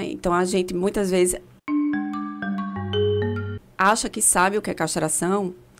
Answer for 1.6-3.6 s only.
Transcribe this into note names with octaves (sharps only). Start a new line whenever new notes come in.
D4
G#3
D6
G3
C#6
G2
G#4
A#3
F6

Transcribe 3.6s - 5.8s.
acha que sabe o que é castração,